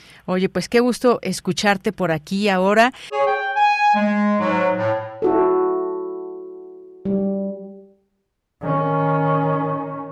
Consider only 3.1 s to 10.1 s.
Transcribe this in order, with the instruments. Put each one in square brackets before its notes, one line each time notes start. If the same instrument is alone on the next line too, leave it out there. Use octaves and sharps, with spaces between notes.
[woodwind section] G#4 C#5
G5
G#5
G#3
G#2 F#3
A2
[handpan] E4 F#4 A4
G3
[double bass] D#3 C#4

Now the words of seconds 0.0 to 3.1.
Oye, pues qué gusto escucharte por aquí ahora.